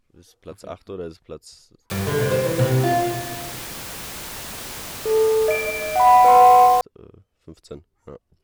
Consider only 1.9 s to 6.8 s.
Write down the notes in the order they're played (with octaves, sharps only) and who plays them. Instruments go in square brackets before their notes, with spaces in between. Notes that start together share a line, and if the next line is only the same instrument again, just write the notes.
[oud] G2
D3
C3
C5
E3
C3
F4
[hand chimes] A4
D#5 D7
F#5 B5
B4 F#5 C6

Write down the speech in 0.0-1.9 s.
ist Platz 8 oder ist Platz